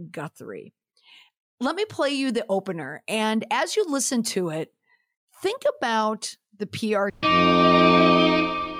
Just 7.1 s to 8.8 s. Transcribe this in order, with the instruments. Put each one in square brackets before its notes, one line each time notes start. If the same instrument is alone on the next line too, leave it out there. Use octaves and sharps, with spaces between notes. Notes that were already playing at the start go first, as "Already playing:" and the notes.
[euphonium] F2 [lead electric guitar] D#4 [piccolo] D6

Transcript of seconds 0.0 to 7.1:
Guthrie. Let me play you the opener. And as you listen to it, think about the PR